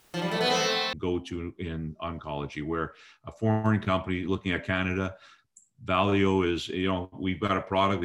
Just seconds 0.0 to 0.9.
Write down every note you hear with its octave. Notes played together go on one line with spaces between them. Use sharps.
F3
G3
A3
B3
A3 C4